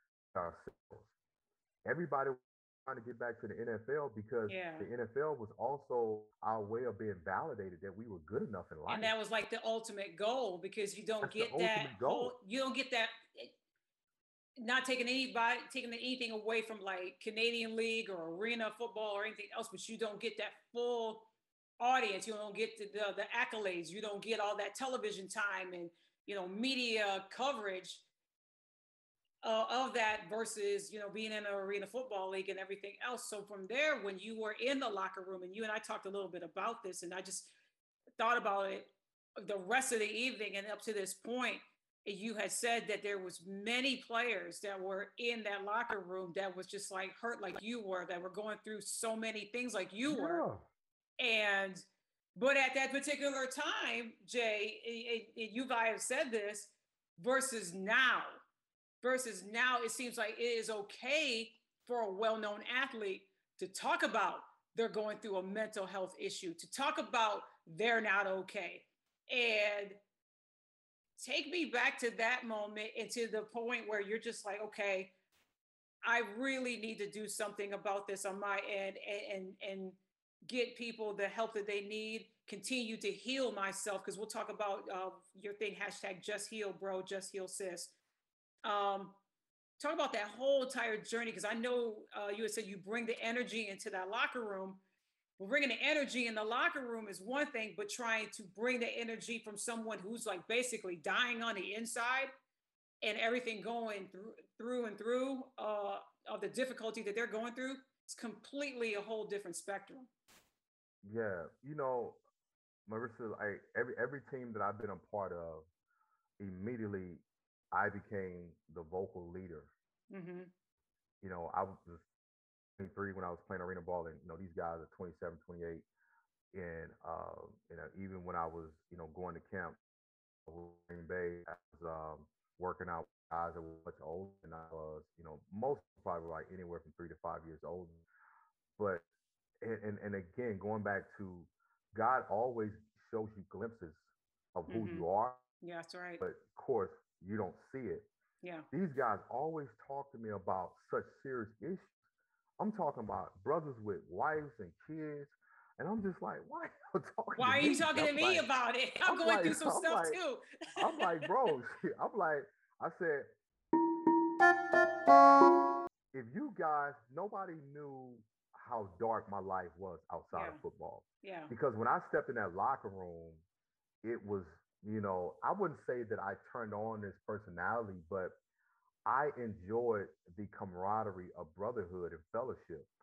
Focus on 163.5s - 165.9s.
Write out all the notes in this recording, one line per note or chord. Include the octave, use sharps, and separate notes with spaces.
E4
E4
F4 G5
F4 E5
C#4 F5
F4